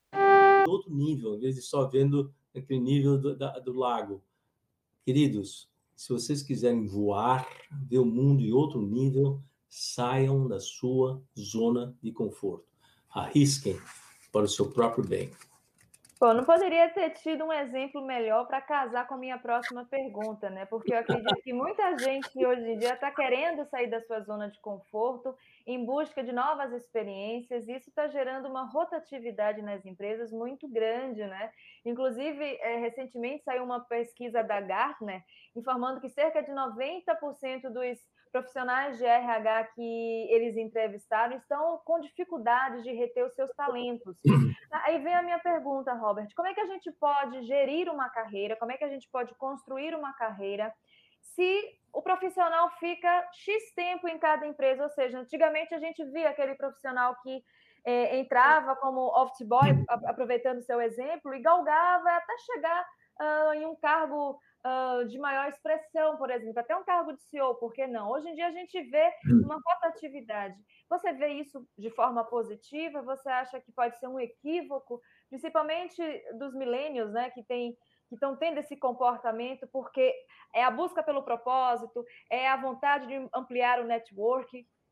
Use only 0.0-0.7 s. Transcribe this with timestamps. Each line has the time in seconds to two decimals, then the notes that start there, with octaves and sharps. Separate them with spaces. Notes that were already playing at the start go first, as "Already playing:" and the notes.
0.16 G4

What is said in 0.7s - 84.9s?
outro nível, em vez de só vendo aquele nível do, da, do lago. Queridos, se vocês quiserem voar, ver o mundo em outro nível, saiam da sua zona de conforto. Arrisquem para o seu próprio bem. Bom, não poderia ter tido um exemplo melhor para casar com a minha próxima pergunta, né? Porque eu acredito que muita gente hoje em dia está querendo sair da sua zona de conforto em busca de novas experiências, e isso está gerando uma rotatividade nas empresas muito grande, né? Inclusive, é, recentemente saiu uma pesquisa da Gartner informando que cerca de 90% dos profissionais de RH que eles entrevistaram estão com dificuldades de reter os seus talentos. Aí vem a minha pergunta, Robert: como é que a gente pode gerir uma carreira? Como é que a gente pode construir uma carreira se o profissional fica X tempo em cada empresa? Ou seja, antigamente a gente via aquele profissional que é, entrava como office boy, aproveitando seu exemplo, e galgava até chegar uh, em um cargo uh, de maior expressão, por exemplo, até um cargo de CEO, por que não? Hoje em dia a gente vê hum. uma rotatividade. Você vê isso de forma positiva? Você acha que pode ser um equívoco, principalmente dos milênios, né, que tem que estão tendo esse comportamento, porque é a busca pelo propósito, é a vontade de ampliar o network.